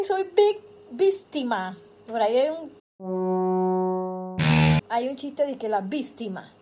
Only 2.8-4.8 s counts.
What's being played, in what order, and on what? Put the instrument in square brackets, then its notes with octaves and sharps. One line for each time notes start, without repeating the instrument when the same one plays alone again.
[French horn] F#3
[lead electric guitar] D#2